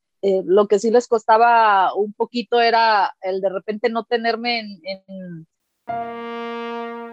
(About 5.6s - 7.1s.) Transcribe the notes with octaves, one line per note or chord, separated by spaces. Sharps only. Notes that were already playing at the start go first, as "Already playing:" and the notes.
A#3 F5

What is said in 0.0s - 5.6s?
Eh, lo que sí les costaba un poquito era el de repente no tenerme en,